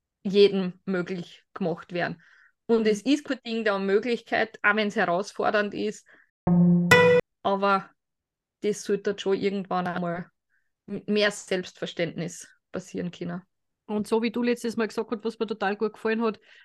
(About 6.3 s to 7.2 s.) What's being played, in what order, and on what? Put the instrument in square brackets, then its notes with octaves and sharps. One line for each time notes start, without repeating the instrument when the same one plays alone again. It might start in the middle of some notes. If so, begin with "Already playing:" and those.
[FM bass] F3
[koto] B4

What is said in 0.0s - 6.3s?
jedem möglich gemacht werden. Und mhm. es ist kein Ding der Unmöglichkeit, auch wenn es herausfordernd ist,